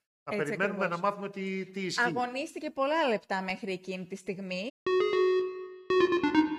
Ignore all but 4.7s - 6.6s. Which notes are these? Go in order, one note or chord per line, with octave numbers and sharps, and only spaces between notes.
F#4
G#4
F#4
F#4
F4
F4
D4
D#4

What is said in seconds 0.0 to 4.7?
Θα Έτσι περιμένουμε ακριβώς. να μάθουμε τι, τι ισχύει. Αγωνίστηκε πολλά λεπτά μέχρι εκείνη τη στιγμή.